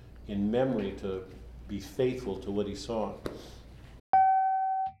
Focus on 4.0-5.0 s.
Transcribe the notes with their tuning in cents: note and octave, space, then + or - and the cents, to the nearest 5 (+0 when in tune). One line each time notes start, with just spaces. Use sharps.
G5 -45